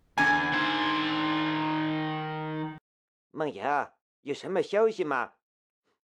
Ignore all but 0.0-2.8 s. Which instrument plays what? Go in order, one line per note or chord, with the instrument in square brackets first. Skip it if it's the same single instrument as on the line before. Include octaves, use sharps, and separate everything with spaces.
[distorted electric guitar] E2 [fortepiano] D3 G#5
[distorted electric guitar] D#3 C5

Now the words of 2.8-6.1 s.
梦莹，有什么消息吗？